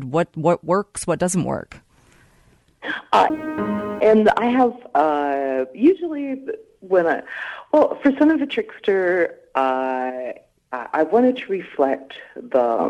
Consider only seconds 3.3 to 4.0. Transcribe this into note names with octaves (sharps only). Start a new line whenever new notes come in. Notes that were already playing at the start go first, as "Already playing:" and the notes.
Already playing: D#4
G#3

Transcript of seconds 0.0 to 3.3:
What what works? What doesn't work? Uh,